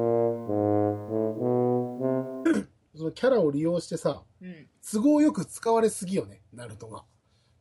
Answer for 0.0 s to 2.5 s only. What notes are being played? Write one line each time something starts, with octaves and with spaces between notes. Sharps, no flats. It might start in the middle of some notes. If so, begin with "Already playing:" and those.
Already playing: A#2
G#2
A2
B2
C3